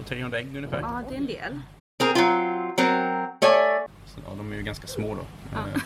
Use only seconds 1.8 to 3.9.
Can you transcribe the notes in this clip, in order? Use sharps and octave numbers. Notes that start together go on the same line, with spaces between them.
C4 G#4 A#4
F#3 C4 F4
F#3 C4 A#4
A3 C#5 D5 G#5